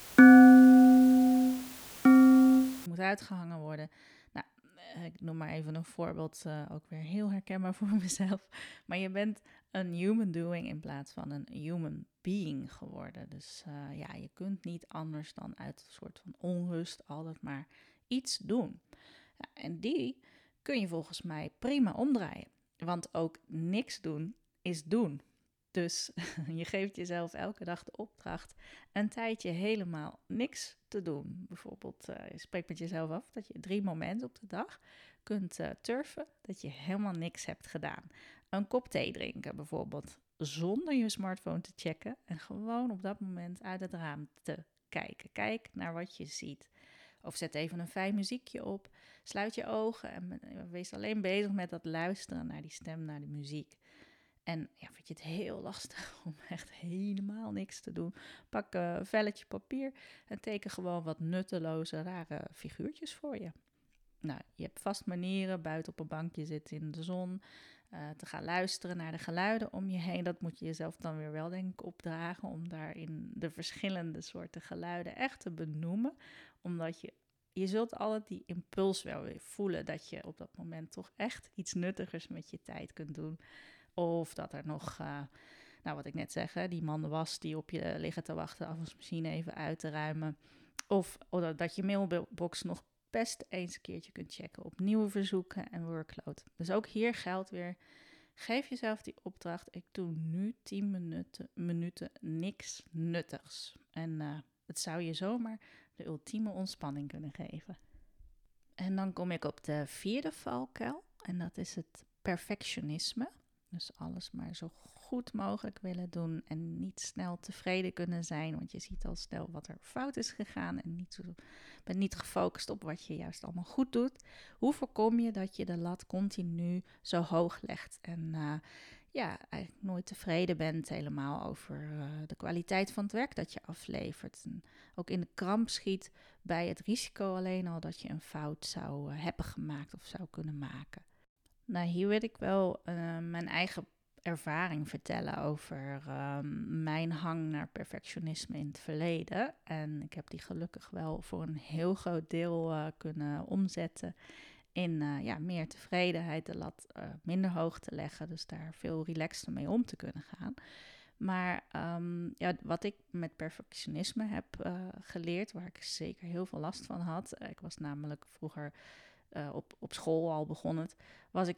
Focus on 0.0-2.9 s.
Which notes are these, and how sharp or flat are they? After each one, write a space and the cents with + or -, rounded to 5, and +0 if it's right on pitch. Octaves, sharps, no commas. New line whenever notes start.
C4 -30
C4 +0